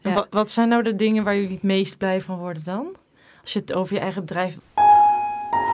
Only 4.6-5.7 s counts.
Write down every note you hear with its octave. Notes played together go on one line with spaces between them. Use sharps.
G#5
A#5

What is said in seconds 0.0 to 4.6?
En Ja. wat, wat zijn nou de dingen waar jullie het meest blij van worden dan? Als je het over je eigen bedrijf...